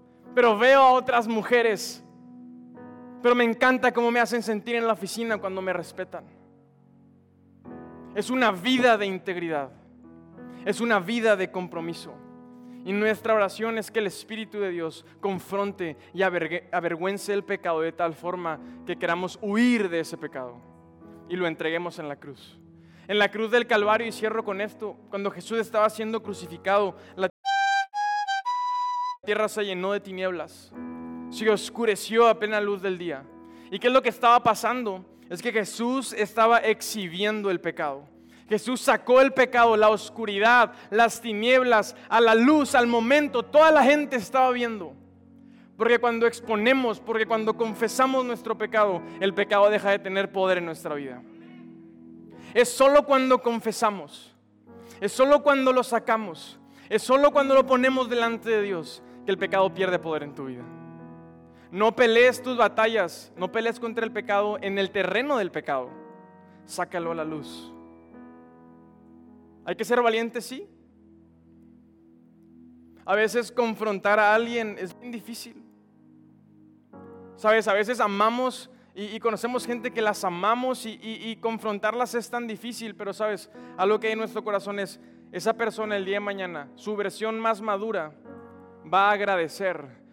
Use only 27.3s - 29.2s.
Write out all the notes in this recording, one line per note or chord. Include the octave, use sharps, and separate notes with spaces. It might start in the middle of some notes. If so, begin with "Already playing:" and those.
G5
G#5
G5
B5